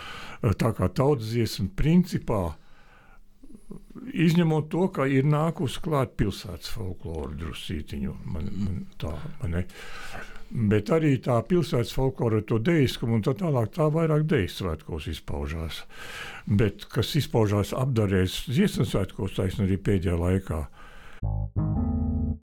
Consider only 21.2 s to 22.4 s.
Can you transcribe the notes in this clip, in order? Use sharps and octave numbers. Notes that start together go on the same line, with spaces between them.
G#1
A1 G#2 D#3
F#1 D#2 A3 B3